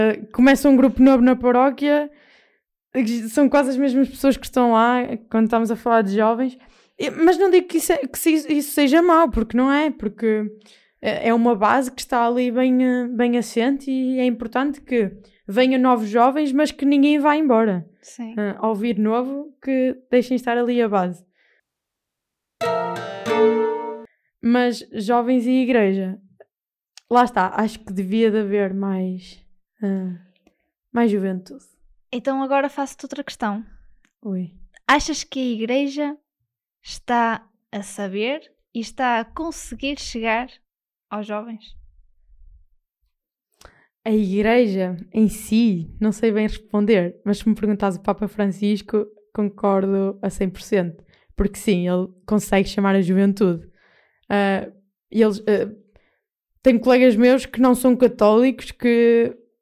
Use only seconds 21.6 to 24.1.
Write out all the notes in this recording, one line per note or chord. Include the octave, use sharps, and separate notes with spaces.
F3 A#4 E5
G3
A#3 D4 A4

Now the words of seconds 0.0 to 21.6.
começa um grupo novo na paróquia, são quase as mesmas pessoas que estão lá quando estamos a falar de jovens. Mas não digo que isso, é, que isso seja mau, porque não é, porque é, é uma base que está ali bem, eh, bem assente e é importante que venham novos jovens, mas que ninguém vá embora. Sim. Uh, ao vir novo, que deixem estar ali a base.